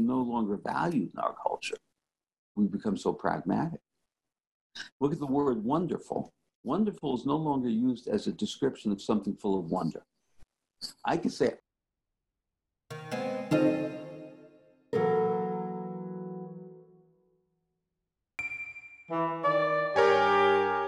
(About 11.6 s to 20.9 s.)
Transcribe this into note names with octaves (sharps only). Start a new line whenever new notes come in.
D#3
G#3 B3 C4
D#3 C4 F4 A4 D#5
E3 F#3 A#3 A4 A#4
D7
E3
D#3 D5
G2 G4 A#4 C#5 G#5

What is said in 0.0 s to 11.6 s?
no longer valued in our culture. We become so pragmatic. Look at the word wonderful. Wonderful is no longer used as a description of something full of wonder. I could say,